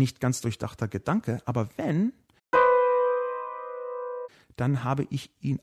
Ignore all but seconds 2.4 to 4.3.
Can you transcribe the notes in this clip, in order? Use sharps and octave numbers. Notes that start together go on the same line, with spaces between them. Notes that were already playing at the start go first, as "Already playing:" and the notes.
B4 C5 D#5 D6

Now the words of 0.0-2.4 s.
nicht ganz durchdachter Gedanke, aber wenn,